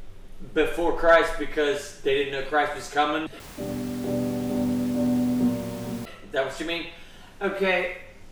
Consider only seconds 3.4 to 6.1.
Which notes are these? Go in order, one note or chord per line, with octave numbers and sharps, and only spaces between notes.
E2 B2 G3 B3 D4
E2 B2 G3 B3 D4
E2 B2 G3 B3 D4
E2 B2 G3 B3 D4
A#2 F#3 A#3
A#2 F#3 A#3